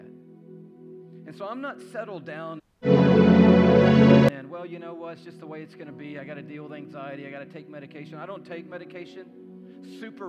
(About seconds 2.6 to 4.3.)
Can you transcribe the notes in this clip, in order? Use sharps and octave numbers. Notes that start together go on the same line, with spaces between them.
F2 C#3 F#3 A3 B4
C#5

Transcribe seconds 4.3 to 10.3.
in, well, you know what, it's just the way it's going to be. I got to deal with anxiety. I got to take medication. I don't take medication. Super